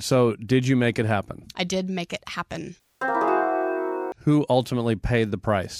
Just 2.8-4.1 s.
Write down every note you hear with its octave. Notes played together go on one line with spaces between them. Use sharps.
C4
A#3
E4
G#3
F#4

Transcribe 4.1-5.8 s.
Who ultimately paid the price?